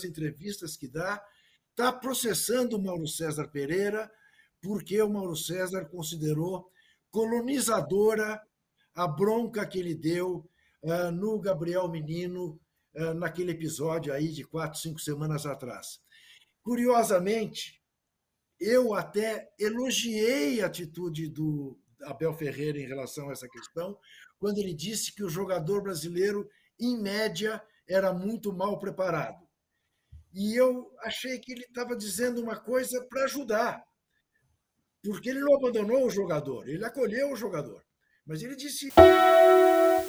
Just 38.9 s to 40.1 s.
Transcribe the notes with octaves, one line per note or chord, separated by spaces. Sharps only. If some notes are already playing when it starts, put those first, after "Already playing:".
E4 F#4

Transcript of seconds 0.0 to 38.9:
entrevistas que dá, está processando o Mauro César Pereira, porque o Mauro César considerou colonizadora a bronca que ele deu uh, no Gabriel Menino, uh, naquele episódio aí de quatro, cinco semanas atrás. Curiosamente, eu até elogiei a atitude do Abel Ferreira em relação a essa questão, quando ele disse que o jogador brasileiro, em média, era muito mal preparado. E eu achei que ele estava dizendo uma coisa para ajudar, porque ele não abandonou o jogador, ele acolheu o jogador. Mas ele disse